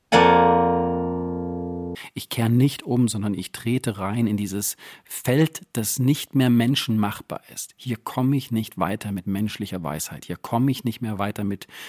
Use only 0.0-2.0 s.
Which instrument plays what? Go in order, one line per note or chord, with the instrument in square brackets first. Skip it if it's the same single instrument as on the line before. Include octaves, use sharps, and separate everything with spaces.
[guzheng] F2 A#3 D5 F#5 G#5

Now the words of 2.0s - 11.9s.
ich kehre nicht um, sondern ich trete rein in dieses Feld, das nicht mehr menschenmachbar ist. Hier komme ich nicht weiter mit menschlicher Weisheit. Hier komme ich nicht mehr weiter mit